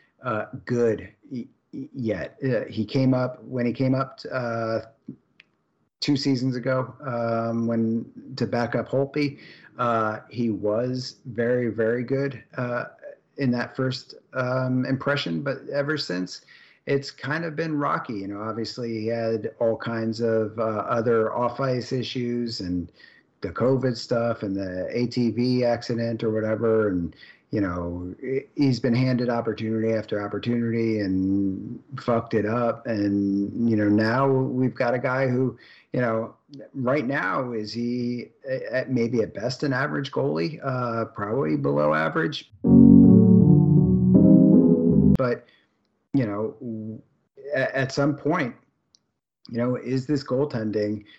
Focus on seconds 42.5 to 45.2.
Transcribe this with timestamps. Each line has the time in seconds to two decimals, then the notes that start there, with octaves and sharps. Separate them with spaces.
42.64 F2 C#3 F#3 A#3 C#4
43.02 A2 F#3 A3
43.40 F#2 D3 F3
43.77 E2 B2 F#3
44.14 E3 G3 C4 D#4
44.52 F3 G#3 B3
44.90 D#2 D3 G3 B3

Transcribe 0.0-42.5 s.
uh, good yet. Uh, he came up when he came up uh, two seasons ago um, when to back up Holtby. Uh, he was very, very good in that first um, impression, but ever since, it's kind of been rocky. You know, obviously he had all kinds of uh, other off ice issues and the COVID stuff and the ATV accident or whatever, and you know he's been handed opportunity after opportunity and fucked it up. And you know now we've got a guy who, you know, right now is he at maybe at best an average goalie, uh, probably below average,